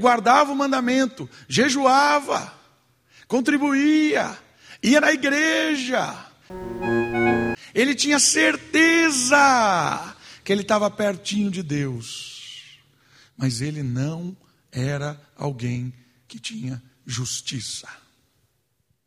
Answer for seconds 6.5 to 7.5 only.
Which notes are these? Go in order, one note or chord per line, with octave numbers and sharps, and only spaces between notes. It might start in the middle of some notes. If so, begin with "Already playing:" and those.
Already playing: F#3
A#2
A#2 G#5
A#2
F#5
F2 G#5